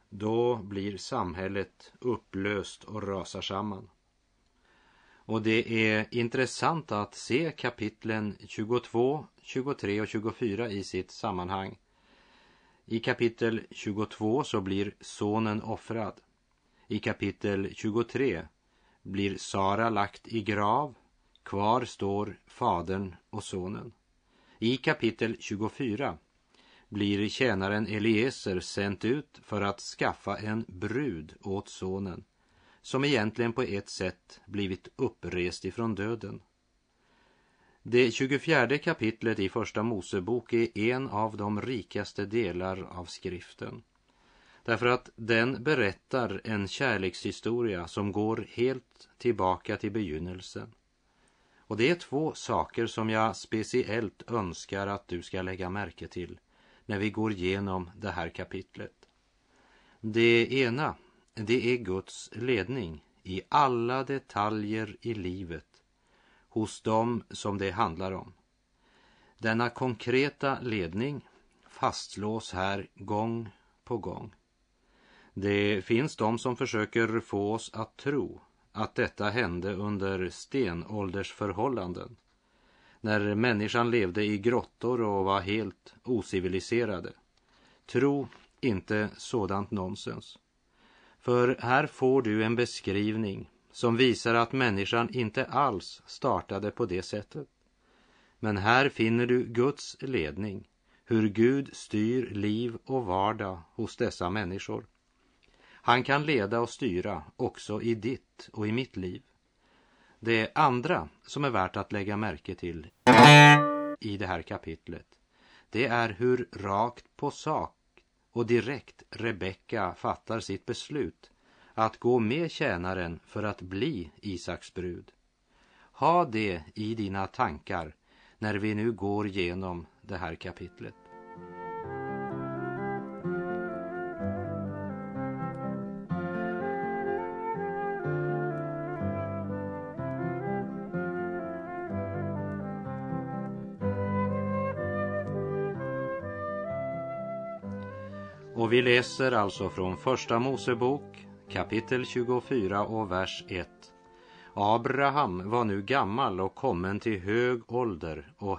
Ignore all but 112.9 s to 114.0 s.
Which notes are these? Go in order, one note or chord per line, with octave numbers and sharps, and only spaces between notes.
B2
A2
A#2
D3